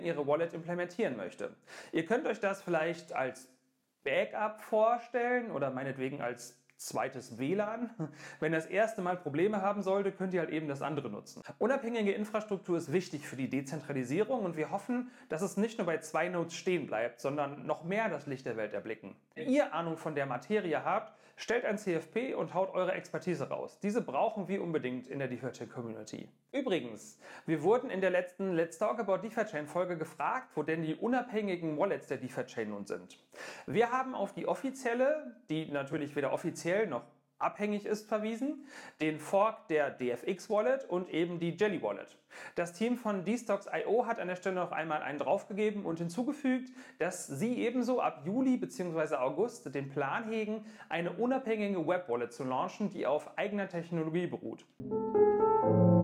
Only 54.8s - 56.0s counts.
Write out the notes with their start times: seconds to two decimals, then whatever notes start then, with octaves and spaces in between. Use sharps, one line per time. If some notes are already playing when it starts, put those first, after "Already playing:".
Already playing: C3 G#3 B3
54.91 A4
55.15 G#4
55.40 A4
55.63 A2 F3 A3 C5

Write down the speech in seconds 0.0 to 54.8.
ihre Wallet implementieren möchte. Ihr könnt euch das vielleicht als Backup vorstellen oder meinetwegen als zweites WLAN. Wenn das erste Mal Probleme haben sollte, könnt ihr halt eben das andere nutzen. Unabhängige Infrastruktur ist wichtig für die Dezentralisierung und wir hoffen, dass es nicht nur bei zwei Nodes stehen bleibt, sondern noch mehr das Licht der Welt erblicken. Wenn ihr Ahnung von der Materie habt, stellt ein CFP und haut eure Expertise raus. Diese brauchen wir unbedingt in der DeFi Community. Übrigens, wir wurden in der letzten Let's Talk About DeFi Folge gefragt, wo denn die unabhängigen Wallets der DeFi nun sind. Wir haben auf die offizielle, die natürlich weder offiziell noch abhängig ist, verwiesen, den Fork der DFX Wallet und eben die Jelly Wallet. Das Team von DStocks.io hat an der Stelle noch einmal einen draufgegeben und hinzugefügt, dass sie ebenso ab Juli bzw. August den Plan hegen, eine unabhängige Web Wallet zu launchen, die auf eigener Technologie beruht.